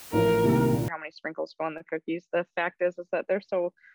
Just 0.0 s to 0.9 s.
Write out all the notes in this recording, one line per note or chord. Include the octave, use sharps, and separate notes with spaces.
A1 A2 F3 A3 A#4
C2 C3 D#3 A#3
A#2